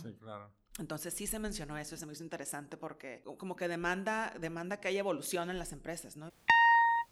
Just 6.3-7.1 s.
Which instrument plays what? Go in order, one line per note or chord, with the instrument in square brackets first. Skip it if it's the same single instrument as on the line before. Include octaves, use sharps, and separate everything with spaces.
[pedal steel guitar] A#5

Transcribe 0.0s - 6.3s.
Sí, claro. Entonces sí se mencionó eso, y se me hizo interesante porque como que demanda, demanda que haya evolución en las empresas, ¿no?